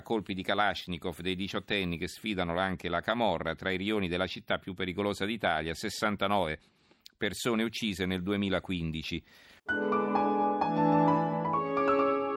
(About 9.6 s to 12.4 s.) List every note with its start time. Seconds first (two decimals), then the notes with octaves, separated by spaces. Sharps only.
9.69 D3 G#3 B3 D4 F#6
9.92 D6
10.15 G#5
10.61 E3 A3 D4 G#5
10.76 A5
10.92 A5
11.08 B5
11.45 B5
11.53 C#4 G#4 C#5 C#6
11.77 D6
11.88 E6
11.99 D6